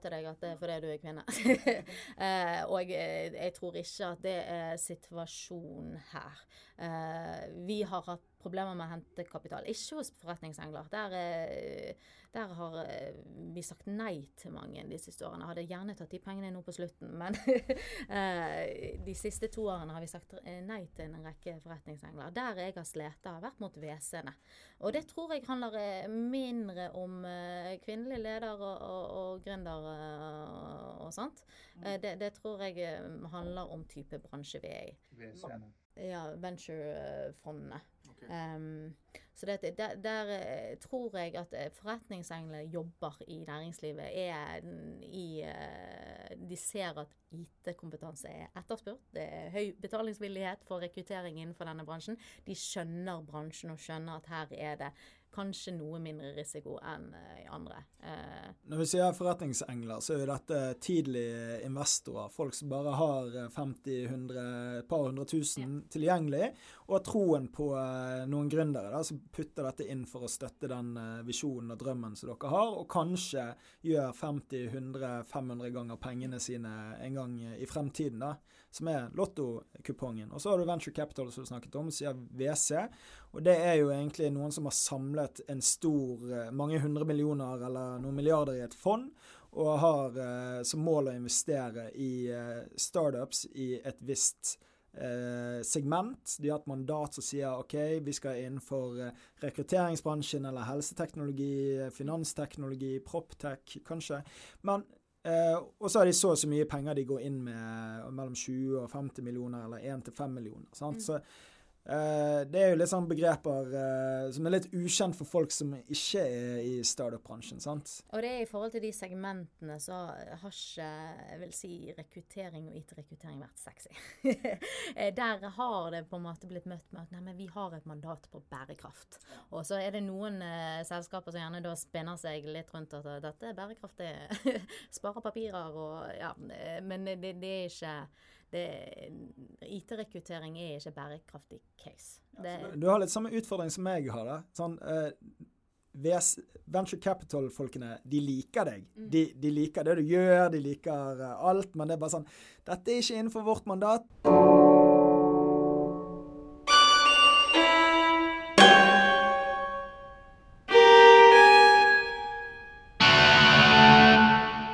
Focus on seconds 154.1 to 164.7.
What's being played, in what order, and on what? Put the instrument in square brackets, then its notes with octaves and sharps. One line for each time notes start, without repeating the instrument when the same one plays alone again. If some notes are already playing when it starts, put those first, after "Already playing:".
[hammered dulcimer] D3 F3 F#3
[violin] D6 F#6
F7
E4
[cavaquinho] C#5 G5
[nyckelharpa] G4 A#4
G#5
[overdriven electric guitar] A3 F#4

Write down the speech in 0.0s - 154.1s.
til deg at det er fordi du er kvinne. eh, og jeg, jeg, tror ikke at det er situasjonen her. Eh, vi har hatt problemer med å hente kapital. Ikke hos forretningsengler. Der, eh, der, har eh, vi sagt nei til mange de siste årene. Hadde gjerne tatt de pengene nå på slutten, men eh, de siste to årene har vi sagt nei til en rekke forretningsengler. Der jeg har slitt, har vært mot WC-ene. Og det tror jeg handler mindre om kvinnelige ledere og, og, og gründere og sånt. Det, det, tror jeg handler om type bransje vi er i. Ja, venturefondene. Okay. Um, så det, der, der, eh, tror jeg at forretningsengler jobber i næringslivet. Er i, uh, de ser at IT-kompetanse er etterspurt. Det er høy betalingsvillighet for rekruttering innenfor denne bransjen. De skjønner bransjen og skjønner at her er det kanskje noe mindre risiko enn i andre. Uh, Når vi sier forretningsengler, så er jo dette tidlige investorer. Folk som bare har 50-100, et par hundre tusen ja. tilgjengelig, og troen på noen gründere da, som putter dette inn for å støtte den uh, visjonen og drømmen som dere har, og kanskje gjør 50-100-500 ganger pengene sine en gang i fremtiden, da, som er lottokupongen. Og så har du Venture Capital, som du snakket om, sier WC. Og det er jo egentlig noen som har samlet en stor, uh, mange hundre millioner eller noen milliarder i et fond, og har som mål å investere i startups i et visst eh, segment. De har et mandat som sier OK, vi skal innenfor eh, rekrutteringsbransjen eller helseteknologi, finansteknologi, proptech kanskje. Men Eh, og så har de så og så mye penger de går inn med, mellom 20 og 50 millioner, eller 1 til 5 millioner. Mm. Så det er jo litt sånn begreper uh, som er litt ukjent for folk som ikke er i startup-bransjen. sant? Og det er i forhold til de segmentene så har ikke jeg vil si, rekruttering og IT-rekruttering vært sexy. Eh, der har det på en måte blitt møtt med at nei, men vi har et mandat på bærekraft. Og så er det noen uh, selskaper som gjerne da spinner seg litt rundt at dette er bærekraft, det sparer papirer og ja, Men det, det er ikke IT-rekruttering er ikke bærekraftig case. Det, du har litt samme utfordring som jeg har. da. Sånn, uh, venture capital-folkene, de liker deg. Mm. De, de, liker det du gjør, de liker uh, alt, men det er bare sånn Dette er ikke innenfor vårt mandat.